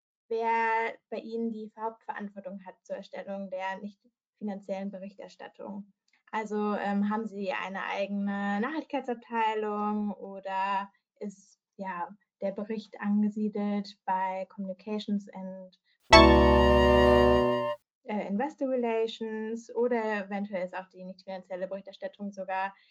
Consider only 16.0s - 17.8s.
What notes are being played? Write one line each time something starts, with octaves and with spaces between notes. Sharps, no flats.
C#2 B2 E4 D5 A5 A#5 C6 C#6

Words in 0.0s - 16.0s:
wer bei Ihnen die Hauptverantwortung hat zur Erstellung der nicht finanziellen Berichterstattung. Also ähm, haben Sie eine eigene Nachhaltigkeitsabteilung oder ist ja, der Bericht angesiedelt bei Communications and